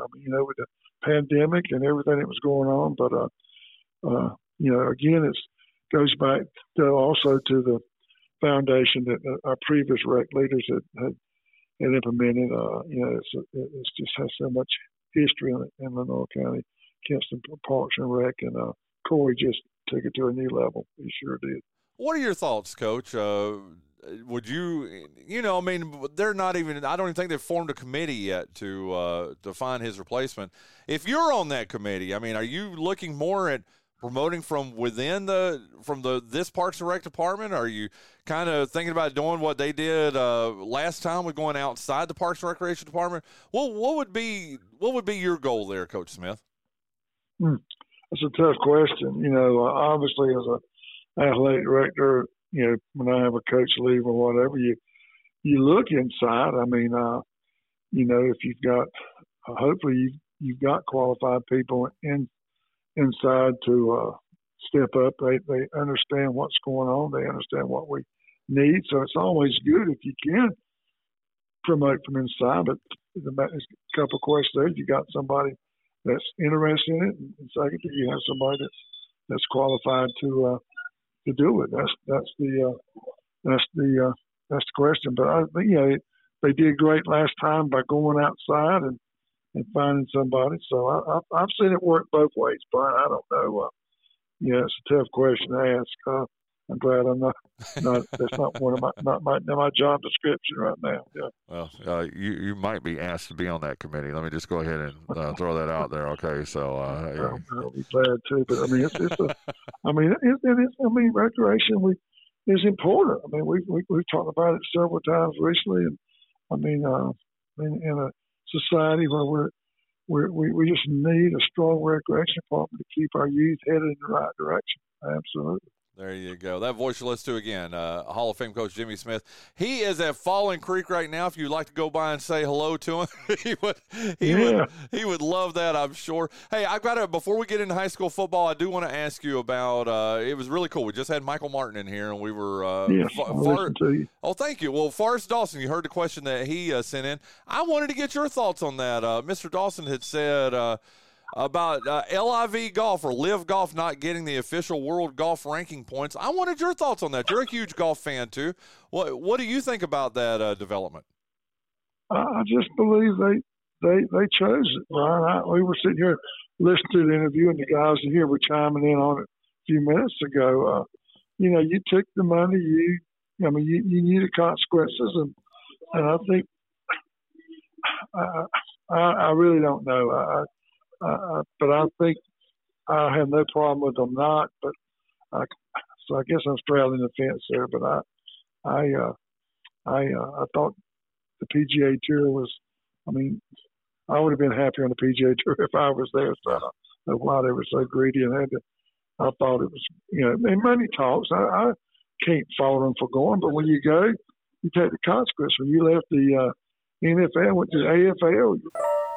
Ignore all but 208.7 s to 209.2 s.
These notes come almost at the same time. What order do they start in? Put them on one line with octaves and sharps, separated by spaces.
E5 D5 A#5